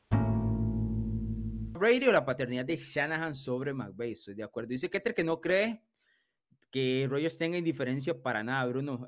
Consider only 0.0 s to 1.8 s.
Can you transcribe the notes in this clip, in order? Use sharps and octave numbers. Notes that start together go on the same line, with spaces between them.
G#1 A2 A#3 C#4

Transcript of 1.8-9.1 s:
Brady o la paternidad de Shanahan sobre McVay. Estoy de acuerdo. Dice Keter que no cree que Rogers tenga indiferencia para nada, Bruno.